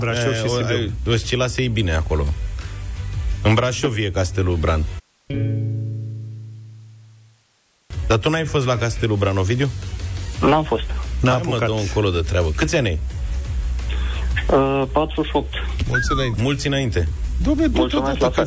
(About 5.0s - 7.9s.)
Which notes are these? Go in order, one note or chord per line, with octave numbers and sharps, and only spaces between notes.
A2 C#3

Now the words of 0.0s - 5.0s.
Brașov și E, o- Sibiu? ai- Oscilase-i bine acolo. În Brașov e Castelul Bran.